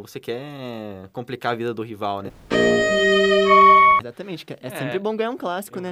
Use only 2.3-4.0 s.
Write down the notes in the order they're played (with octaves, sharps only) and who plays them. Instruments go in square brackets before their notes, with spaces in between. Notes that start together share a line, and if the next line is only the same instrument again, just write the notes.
[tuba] A#1 [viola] D#5
[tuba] G3
[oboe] C#6